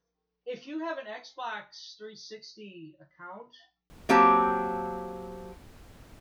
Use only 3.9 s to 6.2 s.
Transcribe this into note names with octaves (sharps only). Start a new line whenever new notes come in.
F#3 A#3 C4 G4 A5